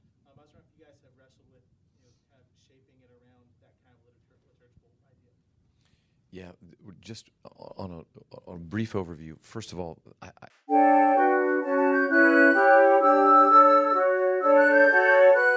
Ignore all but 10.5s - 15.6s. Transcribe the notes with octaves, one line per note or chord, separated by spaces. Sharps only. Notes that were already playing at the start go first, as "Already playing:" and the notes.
D4 A4 C#5 G5
D4 F#4 B4
C#4 F#4 C#5 A5
A5
G6
C#4 E4 B4 F#6
E4 G4 C#5
D4 G4 C#5 E6
D4 A4 C#5
F#4 C#5
D4 A4 C#5 E6
F#6
G6
F#4 A4 C#5
F#4 B4 F#6